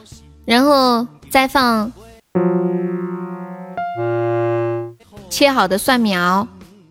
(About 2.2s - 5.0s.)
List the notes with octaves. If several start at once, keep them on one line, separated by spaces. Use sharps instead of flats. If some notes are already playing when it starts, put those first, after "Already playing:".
F3 F#3
F5
A#2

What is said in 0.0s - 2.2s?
然后再放